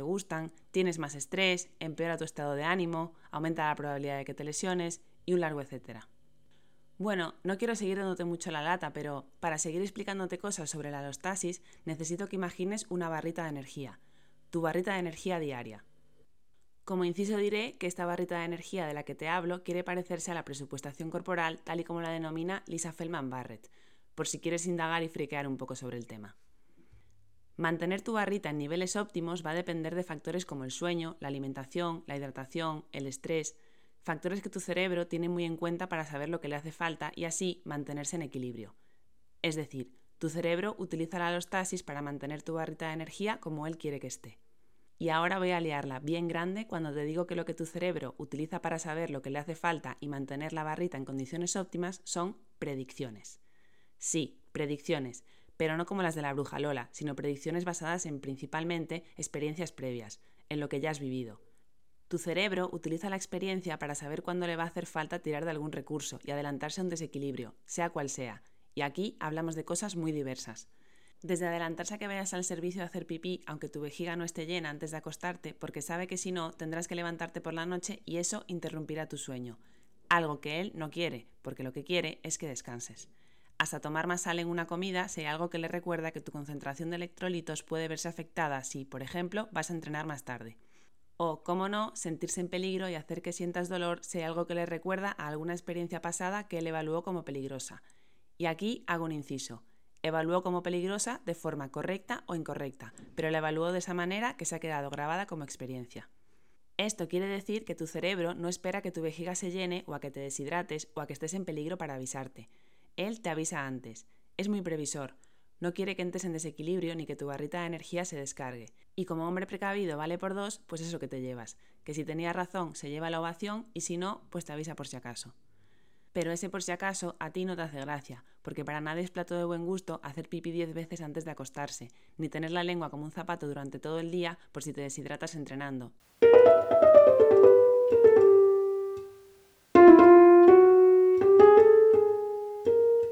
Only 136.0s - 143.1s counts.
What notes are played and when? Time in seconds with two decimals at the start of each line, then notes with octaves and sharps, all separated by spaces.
136.22 A#4
136.33 B4
136.46 E5
136.71 E5
136.82 D#5
136.94 D5
137.07 C5
137.20 A4
137.31 G4
137.43 B4
137.92 A#4
138.04 A4
138.16 G4
139.75 F4
139.88 E4
139.99 F4
140.48 F#4
141.21 G4
141.39 G#4
141.57 A4
141.93 G#4
142.66 A#4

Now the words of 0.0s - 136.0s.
gustan, tienes más estrés, empeora tu estado de ánimo, aumenta la probabilidad de que te lesiones y un largo etcétera. Bueno, no quiero seguir dándote mucho la lata, pero para seguir explicándote cosas sobre la alostasis necesito que imagines una barrita de energía, tu barrita de energía diaria. Como inciso diré que esta barrita de energía de la que te hablo quiere parecerse a la presupuestación corporal tal y como la denomina Lisa Feldman Barrett, por si quieres indagar y friquear un poco sobre el tema. Mantener tu barrita en niveles óptimos va a depender de factores como el sueño, la alimentación, la hidratación, el estrés, factores que tu cerebro tiene muy en cuenta para saber lo que le hace falta y así mantenerse en equilibrio. Es decir, tu cerebro utiliza la alostasis para mantener tu barrita de energía como él quiere que esté. Y ahora voy a liarla bien grande cuando te digo que lo que tu cerebro utiliza para saber lo que le hace falta y mantener la barrita en condiciones óptimas son predicciones. Sí, predicciones, pero no como las de la bruja Lola, sino predicciones basadas en principalmente experiencias previas, en lo que ya has vivido. Tu cerebro utiliza la experiencia para saber cuándo le va a hacer falta tirar de algún recurso y adelantarse a un desequilibrio, sea cual sea, y aquí hablamos de cosas muy diversas. Desde adelantarse a que vayas al servicio a hacer pipí, aunque tu vejiga no esté llena antes de acostarte, porque sabe que si no, tendrás que levantarte por la noche y eso interrumpirá tu sueño. Algo que él no quiere, porque lo que quiere es que descanses hasta tomar más sal en una comida hay algo que le recuerda que tu concentración de electrolitos puede verse afectada si, por ejemplo, vas a entrenar más tarde. O, cómo no, sentirse en peligro y hacer que sientas dolor hay algo que le recuerda a alguna experiencia pasada que él evaluó como peligrosa. Y aquí hago un inciso. Evaluó como peligrosa de forma correcta o incorrecta, pero la evaluó de esa manera que se ha quedado grabada como experiencia. Esto quiere decir que tu cerebro no espera que tu vejiga se llene o a que te deshidrates o a que estés en peligro para avisarte. Él te avisa antes. Es muy previsor. No quiere que entres en desequilibrio ni que tu barrita de energía se descargue. Y como hombre precavido vale por dos, pues eso que te llevas. Que si tenía razón se lleva la ovación y si no, pues te avisa por si acaso. Pero ese por si acaso a ti no te hace gracia, porque para nadie es plato de buen gusto hacer pipí diez veces antes de acostarse, ni tener la lengua como un zapato durante todo el día por si te deshidratas entrenando,